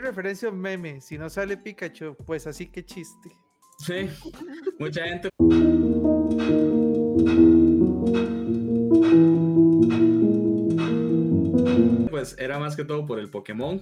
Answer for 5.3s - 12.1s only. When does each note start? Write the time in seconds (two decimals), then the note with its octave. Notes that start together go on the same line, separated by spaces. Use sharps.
5.39 E2
5.61 D#4
5.83 A#3
6.04 D#4
6.27 A#3
6.48 D#3
6.71 A#3
6.93 A#3
7.14 E2
7.37 E2
7.59 D#3
7.81 F#3
8.02 A#3
8.25 A#3
8.47 A#2
8.68 A#3
8.91 E4
9.12 E3
9.34 E3
9.56 E4
9.78 A#2
10.00 E4
10.22 G#3
10.44 E4
10.66 E3
10.88 A#3
11.10 E3
11.31 F#2
11.54 B3
11.76 A#2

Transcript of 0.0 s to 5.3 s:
referencia a un meme, si no sale Pikachu, pues así que chiste. Sí, mucha gente